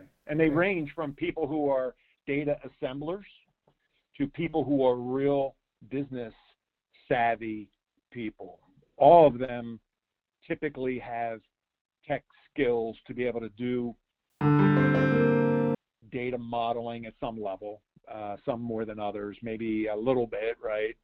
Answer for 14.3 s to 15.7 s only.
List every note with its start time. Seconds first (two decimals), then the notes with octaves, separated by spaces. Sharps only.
14.41 D3
14.59 G3
14.77 C4
14.95 C4
15.12 A#3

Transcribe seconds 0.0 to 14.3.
Okay. And they range from people who are data assemblers to people who are real business savvy people. All of them typically have tech skills to be able to do